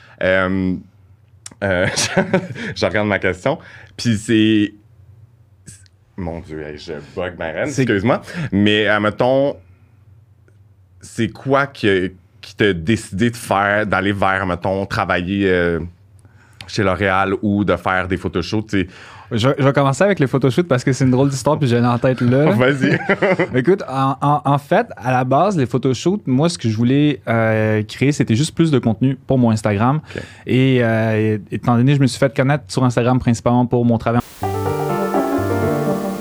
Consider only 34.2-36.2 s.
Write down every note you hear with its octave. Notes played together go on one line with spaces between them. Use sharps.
G2 G4
A4
D3 G4 A#4
G4
G3 F4 A4
A4
C#4 E4 G4
D4 F4
G2
A#3 D4
D3 A3
A#3
G3